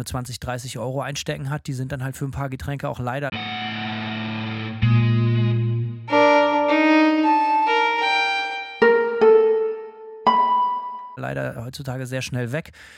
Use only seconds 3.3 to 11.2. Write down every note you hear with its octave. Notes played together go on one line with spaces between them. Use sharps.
A2 F#5
A#2 G#3
D4 A#4
D#4
A5
A#4
G5
A#4
A4
B5